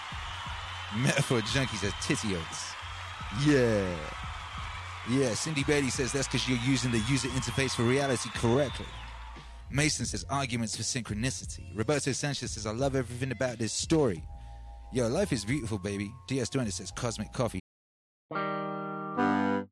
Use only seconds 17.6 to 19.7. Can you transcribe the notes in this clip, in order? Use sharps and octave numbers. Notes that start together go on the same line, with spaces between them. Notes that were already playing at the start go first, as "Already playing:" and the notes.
D#3 G3
G2 B3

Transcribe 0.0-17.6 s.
Metaphor Junkie says titty oats. Yeah. Yeah, Cindy Bailey says that's because you're using the user interface for reality correctly. Mason says arguments for synchronicity. Roberto Sanchez says I love everything about this story. Yo, life is beautiful, baby. DS20 says Cosmic Coffee.